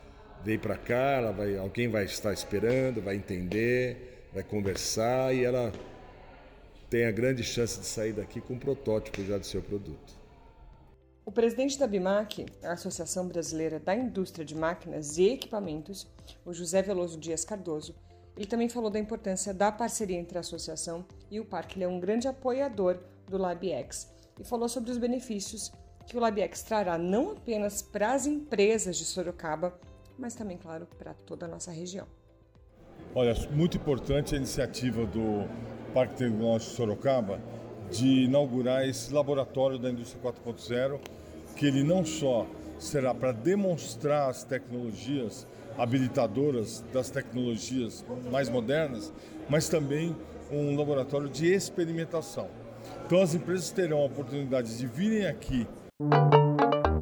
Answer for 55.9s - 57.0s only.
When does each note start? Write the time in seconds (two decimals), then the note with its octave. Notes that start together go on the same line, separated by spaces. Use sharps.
56.00 D3
56.12 A#3 G4 B4
56.32 D3 A4 D5 A#5
56.59 A#3 C#4
56.72 D5
56.85 D#2 G3